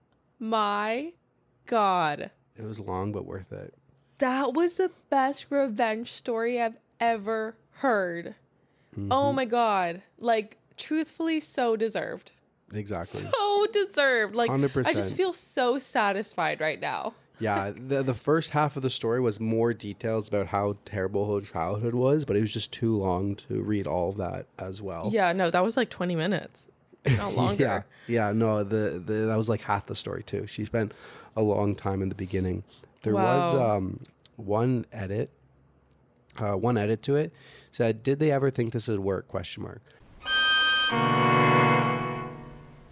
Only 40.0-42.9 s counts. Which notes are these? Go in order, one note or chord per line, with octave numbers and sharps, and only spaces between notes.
D#6 G6
B2 D3 E3 A#3 F#4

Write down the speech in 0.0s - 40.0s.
my god. It was long, but worth it. That was the best revenge story I've ever heard. Mm-hmm. Oh my god. Like truthfully so deserved. Exactly. So deserved. Like I 100%. just feel so satisfied right now. Yeah, the the first half of the story was more details about how terrible her childhood was, but it was just too long to read all of that as well. Yeah, no, that was like 20 minutes. Not longer. Yeah, yeah, no, the, the that was like half the story too. She spent a long time in the beginning. There was um one edit uh, one edit to it said, "Did they ever think this would work?" Question mark.